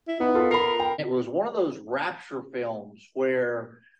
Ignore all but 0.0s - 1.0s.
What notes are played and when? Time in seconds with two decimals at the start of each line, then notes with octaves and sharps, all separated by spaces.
0.08 E4
0.20 B3 D#4
0.35 F4 A4 A#4
0.51 A#4 B5 C7
0.80 G5